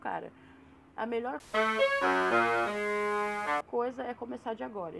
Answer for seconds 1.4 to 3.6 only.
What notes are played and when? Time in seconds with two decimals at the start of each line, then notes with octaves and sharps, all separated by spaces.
1.52 A3
1.79 C#5
2.02 F#2
2.31 A#2
2.66 G#3
3.46 D3